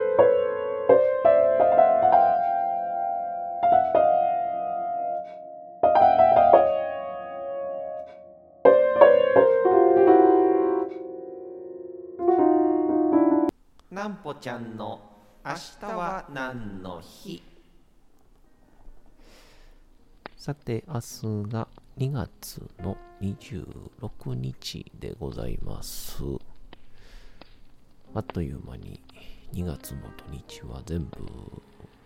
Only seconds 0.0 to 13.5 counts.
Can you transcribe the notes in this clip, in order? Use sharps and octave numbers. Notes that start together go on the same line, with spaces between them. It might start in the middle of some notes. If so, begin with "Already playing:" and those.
Already playing: A4 B4 C5
B4 C#5
C5 D5
D5 E5
D#5 F5
F5
E5 F#5
F#5
F5 G5
F5
E5 F#5
D#5 F5
D#5 F5
G5
E5 F#5
E5 F#5
E5
D#5 F5
C#5 D#5
C5 D5
D5
B4 C#5
A#4 C5
F#4
F4 G4
G4
E4 F#4
F4
F#4
D#4 F4
D#4 F4
D4 E4
D4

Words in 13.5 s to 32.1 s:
なんぽちゃんの明日は何の日？さて、明日 が2月の26日でございます。あっという間に 2月の土日は全部、